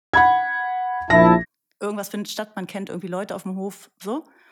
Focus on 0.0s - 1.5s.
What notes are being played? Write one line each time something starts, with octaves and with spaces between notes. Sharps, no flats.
F#5 B5 G#6
A#1 E4 A5 A#6